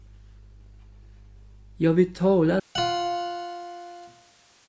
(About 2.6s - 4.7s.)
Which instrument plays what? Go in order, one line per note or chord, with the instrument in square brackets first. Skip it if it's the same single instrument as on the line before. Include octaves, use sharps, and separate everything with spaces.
[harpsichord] F4 F#5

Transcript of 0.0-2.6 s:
Ja, vi talar